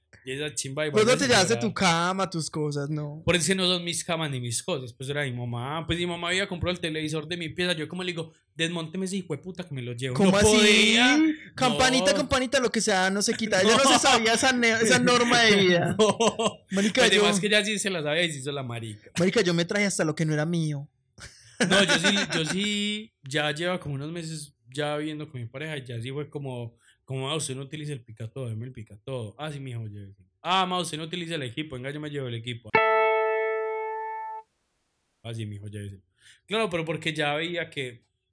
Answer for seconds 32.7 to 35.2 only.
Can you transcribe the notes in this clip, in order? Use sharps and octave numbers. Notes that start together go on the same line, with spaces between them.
A4 E5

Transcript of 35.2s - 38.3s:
Ah, sí, mijo, llévese. Claro, pero porque ya veía que,